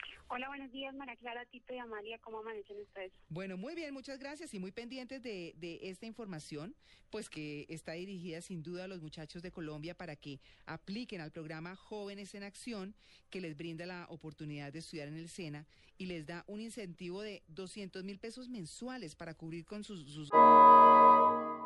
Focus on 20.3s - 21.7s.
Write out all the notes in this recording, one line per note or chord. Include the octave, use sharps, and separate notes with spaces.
F#2 D#3 A#3 G#4 B5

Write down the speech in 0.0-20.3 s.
Hola, buenos días, María Clara, Tito y Amalia. ¿Cómo amanecen ustedes? Bueno, muy bien, muchas gracias y muy pendientes de, de esta información, pues que está dirigida sin duda a los muchachos de Colombia para que apliquen al programa Jóvenes en Acción, que les brinda la oportunidad de estudiar en el SENA y les da un incentivo de 200 mil pesos mensuales para cubrir con sus, sus